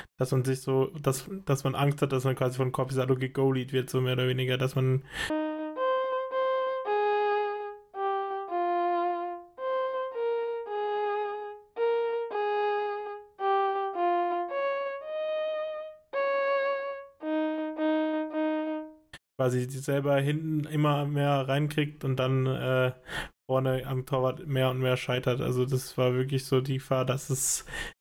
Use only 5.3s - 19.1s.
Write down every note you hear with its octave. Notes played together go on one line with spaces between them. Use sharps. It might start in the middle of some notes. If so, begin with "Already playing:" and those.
Already playing: D#4
C5
C5
G#4
G4
F4
C5
A#4
G#4
A#4
G#4
G4
F4
C#5
D#5
C#5
D#4
D#4
D#4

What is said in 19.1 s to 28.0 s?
quasi sich selber hinten immer mehr reinkriegt und dann äh, vorne am Torwart mehr und mehr scheitert. Also das war wirklich so die Gefahr, dass es